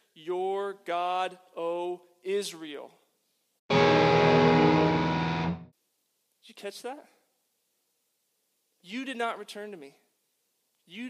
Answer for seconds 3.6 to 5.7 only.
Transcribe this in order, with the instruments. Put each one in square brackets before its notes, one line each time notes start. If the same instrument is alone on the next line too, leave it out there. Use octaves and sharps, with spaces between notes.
[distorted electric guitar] E2 C#5 [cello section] B2 D#3 [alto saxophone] G#4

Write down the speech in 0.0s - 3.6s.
your God, O Israel.